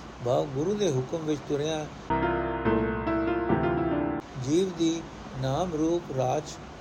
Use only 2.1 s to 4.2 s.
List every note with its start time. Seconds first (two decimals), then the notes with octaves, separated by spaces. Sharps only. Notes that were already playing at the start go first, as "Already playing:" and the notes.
Already playing: C2 C3 E3 A#4
2.23 F4
2.65 C2 A#2 A3 E4
3.07 E4
3.27 F4
3.49 D2 C3 E3 G4
3.63 F4
3.77 E4
3.91 D4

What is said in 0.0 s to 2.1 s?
ਭਾਵ ਗੁਰੂ ਦੇ ਹੁਕਮ ਵਿੱਚ ਤੁਰਿਆ,